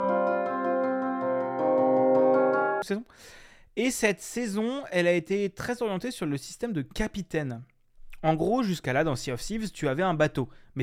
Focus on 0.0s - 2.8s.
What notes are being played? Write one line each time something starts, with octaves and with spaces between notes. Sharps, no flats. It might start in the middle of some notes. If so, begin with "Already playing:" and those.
Already playing: G3 C4
F4
F4
C4
F4
C4
C4
C3
C3
D#3
C3
C3
D#3
C#4
C#4